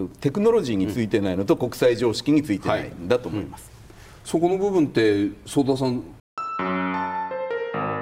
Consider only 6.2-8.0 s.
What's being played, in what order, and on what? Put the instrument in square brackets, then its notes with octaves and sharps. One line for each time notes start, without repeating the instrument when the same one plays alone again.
[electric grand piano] E6
F#2
A5
C5
A#4
G#1